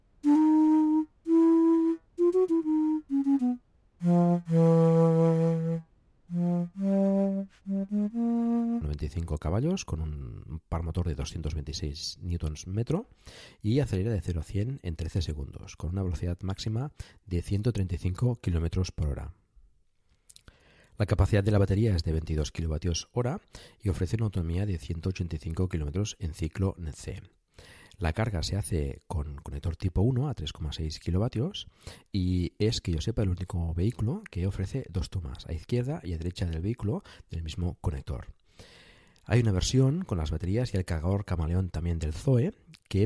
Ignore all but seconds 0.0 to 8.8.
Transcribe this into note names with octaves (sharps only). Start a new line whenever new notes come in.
D4
D#4
E4
F4
F#4
E4
D#4
C#4
C#4
B3
F3
E3
F3
G3
G3
G#3
A#3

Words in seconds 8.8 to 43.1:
95 caballos, con un par motor de 226 newtons metro y acelera de 0 a 100 en 13 segundos, con una velocidad máxima de 135 kilómetros por hora. La capacidad de la batería es de 22 kilovatios hora y ofrece una autonomía de 185 kilómetros en ciclo NC. La carga se hace con conector tipo 1 a 3,6 kilovatios y es que yo sepa el único vehículo que ofrece dos tomas a izquierda y a derecha del vehículo del mismo conector. Hay una versión con las baterías y el cargador camaleón también del Zoe que